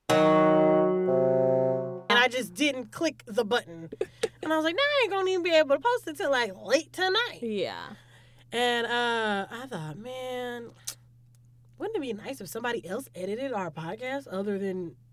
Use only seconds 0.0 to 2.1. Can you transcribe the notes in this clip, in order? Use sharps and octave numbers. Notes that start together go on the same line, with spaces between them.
D#3 F#3
C3